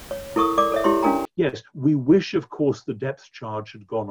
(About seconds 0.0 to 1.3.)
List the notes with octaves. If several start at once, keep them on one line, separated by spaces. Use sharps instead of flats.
C#5
E4 A4 A#4 C#6 D#6
A#4 D5 D6
A4 C#5 E5
E4 G4 C#5 C6
C#4 D4 A#4 G#5 A#5